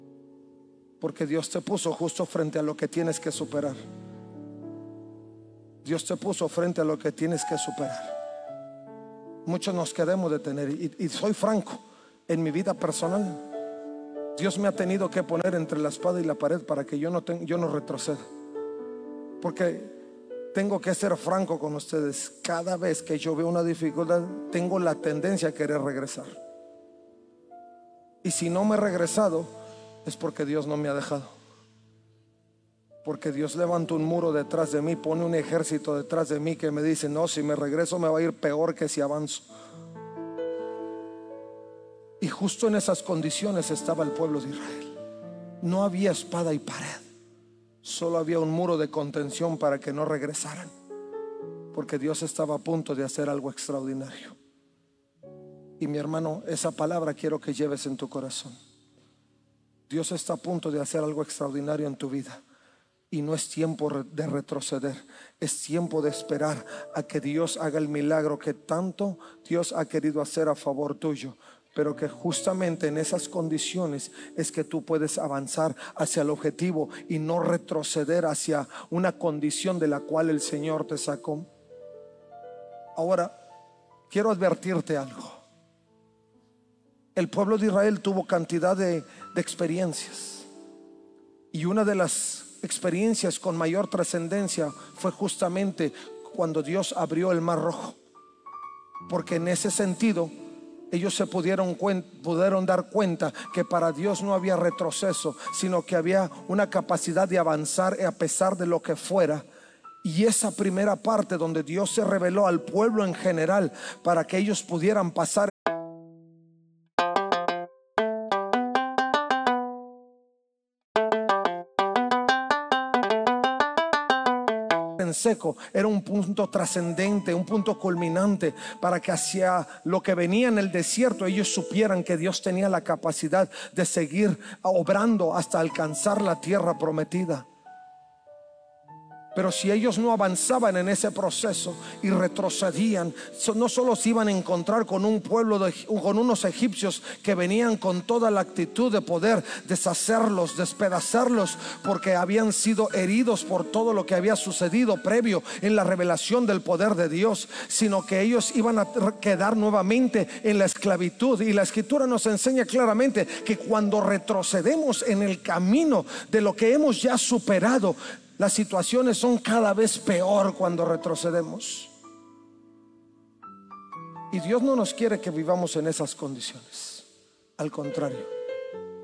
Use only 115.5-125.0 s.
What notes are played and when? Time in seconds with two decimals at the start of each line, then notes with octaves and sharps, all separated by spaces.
115.66 E3
116.99 F3
117.16 G3
117.32 F3
117.48 F3
117.98 A3
118.32 G3
118.53 B3
118.75 C4
118.98 C4
119.14 D4
119.30 C4
119.47 B3
120.96 A3
121.12 A3
121.29 G3
121.45 F3
121.79 G3
121.96 B3
122.11 B3
122.29 C4
122.51 D4
122.72 C4
122.94 B3
123.03 G3
123.10 A3
123.27 B3
123.44 C4
123.60 D4
123.77 E4
123.93 D4
124.10 C4
124.26 B3
124.48 A3
124.71 E3